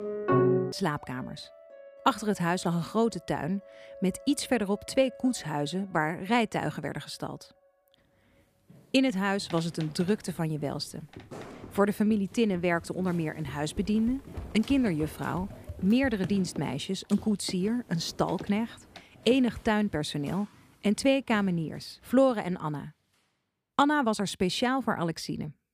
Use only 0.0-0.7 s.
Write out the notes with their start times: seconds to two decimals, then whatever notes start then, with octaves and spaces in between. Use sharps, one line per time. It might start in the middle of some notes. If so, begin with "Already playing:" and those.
Already playing: G#3
0.28 C3 F#3 C#4 F#4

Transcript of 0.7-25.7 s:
slaapkamers. Achter het huis lag een grote tuin met iets verderop twee koetshuizen waar rijtuigen werden gestald. In het huis was het een drukte van je welste. Voor de familie Tinnen werkte onder meer een huisbediende, een kinderjuffrouw, meerdere dienstmeisjes, een koetsier, een stalknecht, enig tuinpersoneel en twee kameniers, Flore en Anna. Anna was er speciaal voor Alexine.